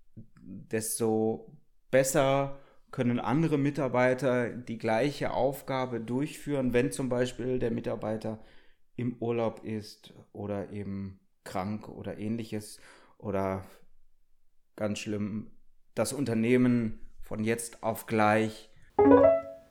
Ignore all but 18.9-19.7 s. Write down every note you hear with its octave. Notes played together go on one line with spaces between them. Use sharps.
G#4
C#4
B4
C#5
E5